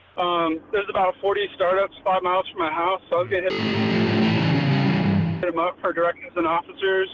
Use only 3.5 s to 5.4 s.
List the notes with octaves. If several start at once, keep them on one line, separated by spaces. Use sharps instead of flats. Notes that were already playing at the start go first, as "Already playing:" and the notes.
Already playing: G4 A4
A2
A2
F3
A2
E3
C#3
C#3
G3
E3
G2